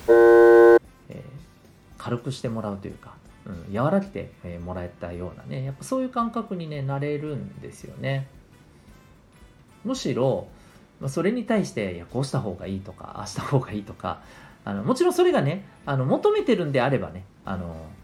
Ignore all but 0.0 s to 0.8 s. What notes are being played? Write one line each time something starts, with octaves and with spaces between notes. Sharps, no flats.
A#2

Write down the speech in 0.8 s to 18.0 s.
えー、軽くしてもらうというか、うん、和らげて、えもらえたようなね、やっぱそういう感覚にね、なれるんですよね。むしろ、それに対して、いや、こうした方がいいとか、ああした方がいいとか、あのもちろんそれがね、あの求めてるんであればね、あの